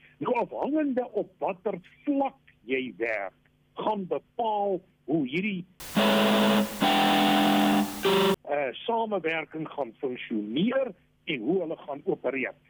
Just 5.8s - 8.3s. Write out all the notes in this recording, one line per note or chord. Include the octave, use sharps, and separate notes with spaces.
G#3 A3 C4 B4 C#5 E5
G#3 D4 B4 E5 F#5 G5
F#3 G4